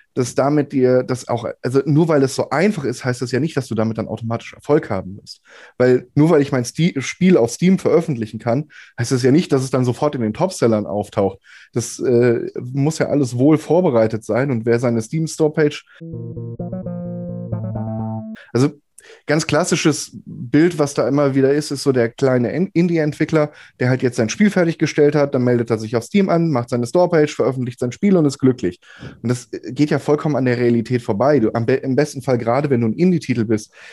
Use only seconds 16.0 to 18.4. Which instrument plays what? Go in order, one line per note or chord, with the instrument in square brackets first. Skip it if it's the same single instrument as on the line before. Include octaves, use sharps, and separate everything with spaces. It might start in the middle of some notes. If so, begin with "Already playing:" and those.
Already playing: [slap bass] E3
A#2
A#2
A#2 F3
F#3
A#2 F3
A#2
A#2
A2 F3
F#3
A2 G#3
A3
A2